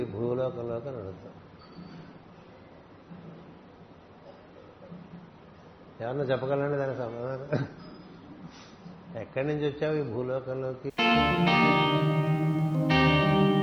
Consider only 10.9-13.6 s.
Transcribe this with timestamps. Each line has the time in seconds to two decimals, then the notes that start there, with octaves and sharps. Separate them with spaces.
10.98 A#3 F4 A4
11.15 D2
11.31 F3
11.47 A#3 D#4 G4
11.63 D3
11.79 D3
11.95 D#3
12.11 D#3
12.27 D#3
12.43 D#3
12.59 D#3
12.75 C4
12.90 D#2 D#4 G4
13.06 D3
13.23 G3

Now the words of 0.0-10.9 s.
భూలోకంలోకి? అని అడుగుతావు ఏమన్నా చెప్పగలండి దానికి సమాధానం? ఎక్కడి నుంచి వచ్చావు? ఈ భూలోకంలోకి?